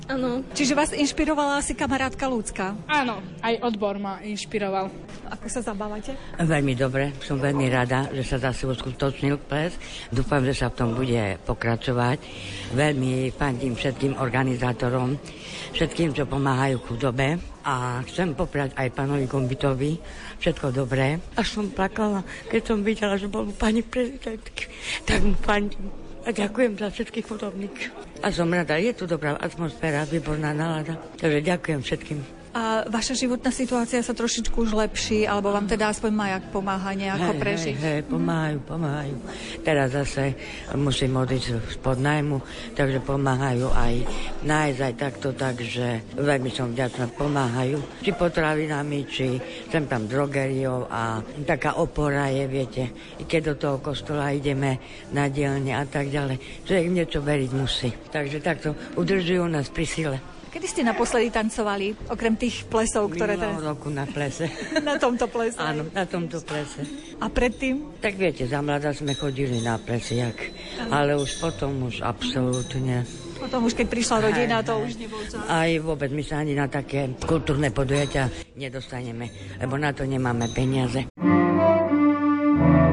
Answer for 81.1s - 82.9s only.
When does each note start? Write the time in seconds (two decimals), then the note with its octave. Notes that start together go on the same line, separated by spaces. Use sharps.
81.21 G2 F3 D4
81.54 E4
81.87 D4
82.54 E2 C#3 E3